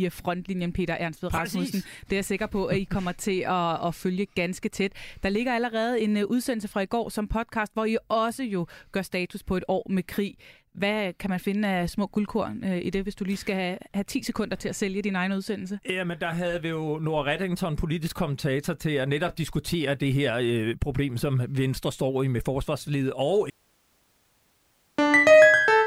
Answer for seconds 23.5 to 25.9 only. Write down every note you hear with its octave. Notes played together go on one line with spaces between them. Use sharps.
D4
B6
D#5
G#6
G6
A4